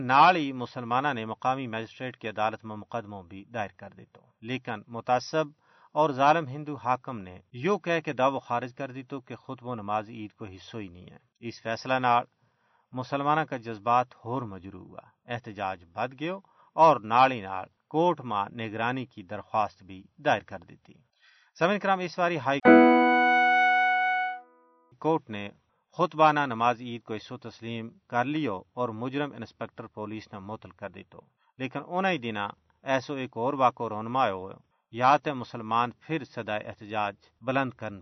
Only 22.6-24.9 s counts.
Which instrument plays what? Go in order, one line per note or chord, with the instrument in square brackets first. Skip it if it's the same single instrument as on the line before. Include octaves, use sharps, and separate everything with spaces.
[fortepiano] B3 E4 [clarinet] F#5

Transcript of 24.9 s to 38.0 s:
کورٹ نے خطبانہ نماز عید کو اسو تسلیم کر لیو اور مجرم انسپیکٹر پولیس نے معطل کر دیتو۔ لیکن انہیں دن ایسو ایک اور واقع رونما ہو یا تے مسلمان پھر صدا احتجاج بلند کرن